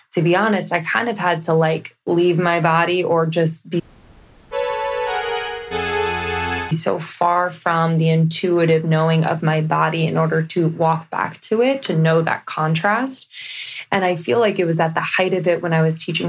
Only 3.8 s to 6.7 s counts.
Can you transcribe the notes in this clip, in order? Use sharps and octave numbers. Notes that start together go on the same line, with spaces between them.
A4 B4 C#5 A5
G#4 A#4 F#5 G#5 F#6
F2 G#4 A4 F#5 G#5 A5